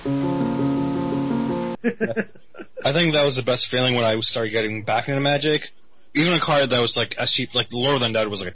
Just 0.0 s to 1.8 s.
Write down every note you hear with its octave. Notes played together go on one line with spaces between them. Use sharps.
C#3
F3
A#3
C#3
F3
F3
C#3
A#3
F3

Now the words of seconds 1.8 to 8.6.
think that was the best feeling when I started getting back into Magic. Even a card that was like as cheap, like Lower Than that was like a